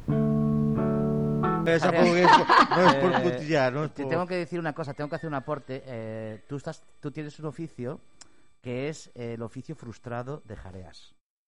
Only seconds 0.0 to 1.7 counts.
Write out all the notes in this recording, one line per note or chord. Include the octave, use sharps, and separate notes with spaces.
D2 D3 A3
D2 D3 F#3 A3
E3 G#3 F#4 A4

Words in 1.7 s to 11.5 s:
es, tampoco es, no es por Eh, putillar, no es te tengo que decir una cosa, tengo que hacer un aporte. Eh, tú, estás, tú tienes un oficio que es eh, el oficio frustrado de Jareas.